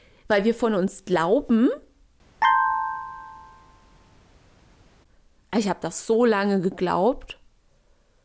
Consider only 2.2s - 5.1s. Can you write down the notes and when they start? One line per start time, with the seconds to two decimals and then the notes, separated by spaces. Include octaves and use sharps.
2.42 A5 A#5 C6 G6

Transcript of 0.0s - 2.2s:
weil wir von uns glauben,